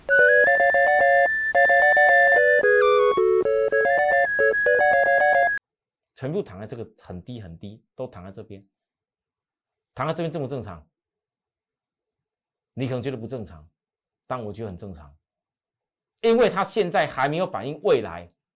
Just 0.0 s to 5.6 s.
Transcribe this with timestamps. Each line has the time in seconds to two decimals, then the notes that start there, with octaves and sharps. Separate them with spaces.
0.09 C#5 F#6
0.19 B4 D5
0.29 G#6
0.46 C#5 F5 A6
0.60 C#5 F5
0.73 C#5 F5
0.87 D5 F#5
1.01 C#5 F5
1.55 C#5 F5 A6
1.68 C#5 F5
1.82 D5 F#5
1.96 D5 F#5
2.09 C#5 F5
2.32 F5
2.36 B4 D5
2.63 G#4 B4 G#6
2.81 D6
2.99 C#6
3.17 F#4 A4
3.45 A4 C#5
3.72 A4 C#5 G#6
3.85 C#5 F5 A6
3.98 D5 F#5
4.08 C#5 F5 A6
4.26 G#6
4.39 A4 C#5
4.53 G#6
4.66 B4 D5
4.80 D5 F#5
4.93 C#5 F5
5.07 C#5 F5
5.20 D5 F#5
5.35 C#5 F5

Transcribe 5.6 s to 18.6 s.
全部躺在这个很低很低，都躺在这边，躺在这边正不正常？你可能觉得不正常，但我觉得很正常，因为它现在还没有反映未来